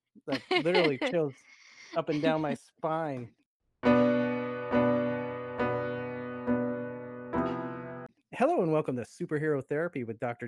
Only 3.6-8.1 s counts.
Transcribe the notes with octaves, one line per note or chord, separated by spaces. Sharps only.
B2 B3 D4
B2 B3 D4
B2 B3 D4
B2 B3 D4
C3 F3 B3 E4